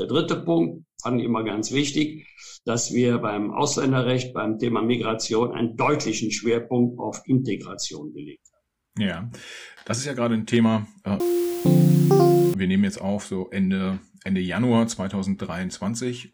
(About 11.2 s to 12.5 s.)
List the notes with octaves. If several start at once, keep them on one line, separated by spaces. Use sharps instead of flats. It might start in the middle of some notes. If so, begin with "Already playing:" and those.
Already playing: F4
D3 F3 C4
G4
F4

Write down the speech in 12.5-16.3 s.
wir nehmen jetzt auf so Ende Ende Januar 2023